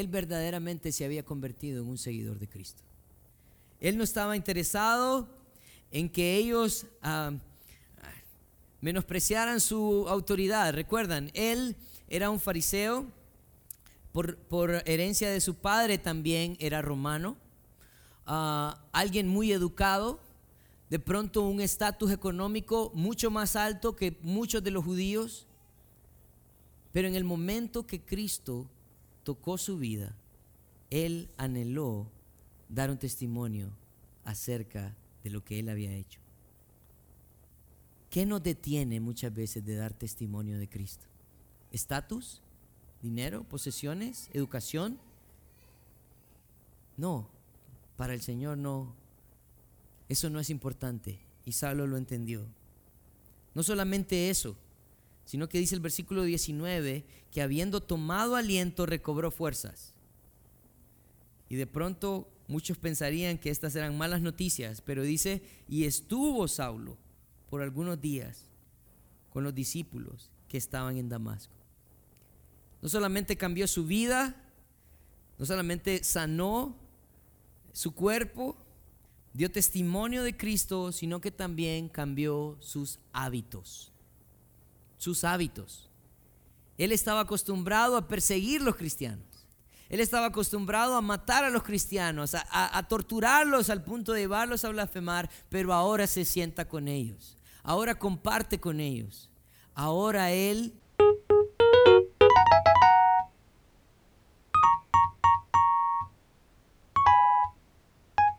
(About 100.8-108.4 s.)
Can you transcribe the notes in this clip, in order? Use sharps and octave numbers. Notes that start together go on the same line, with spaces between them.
G#4
G#4
A#4
B4
F#4 A#4
G#4 B4
B5
F#5 A#5
A#5
E5 G#5
E5 G#5
B5
F#5 A#5
D#6
A#5 C#6
A#5 C#6
A#5 C#6
A#5 C#6
C#6
G#5 B5
G#5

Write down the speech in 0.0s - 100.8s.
él verdaderamente se había convertido en un seguidor de Cristo. Él no estaba interesado en que ellos ah, menospreciaran su autoridad. Recuerdan, él era un fariseo, por, herencia de su padre también era romano, ah, alguien muy educado, de pronto un estatus económico mucho más alto que muchos de los judíos, pero en el momento que Cristo tocó su vida, él anheló dar un testimonio acerca de lo que él había hecho. ¿Qué nos detiene muchas veces de dar testimonio de Cristo? ¿Estatus? ¿Dinero? ¿Posesiones? ¿Educación? No, para el Señor no. Eso no es importante. Y Saulo lo entendió. No solamente eso, sino que dice el versículo 19 que habiendo tomado aliento recobró fuerzas. Y de pronto muchos pensarían que estas eran malas noticias, pero dice, y estuvo Saulo por algunos días con los discípulos que estaban en Damasco. No solamente cambió su vida, no solamente sanó su cuerpo, dio testimonio de Cristo, sino que también cambió sus hábitos. Sus hábitos. Él estaba acostumbrado a perseguir los cristianos. Él estaba acostumbrado a matar a los cristianos, a, a, torturarlos al punto de llevarlos a blasfemar, pero ahora se sienta con ellos. Ahora comparte con ellos. Ahora Él